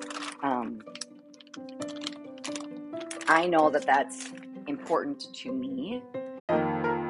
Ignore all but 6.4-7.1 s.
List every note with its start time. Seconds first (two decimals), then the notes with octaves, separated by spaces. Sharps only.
6.49 F2 D#3 A#3 D#5
6.84 A#4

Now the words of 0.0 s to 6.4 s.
um, I know that that's important to me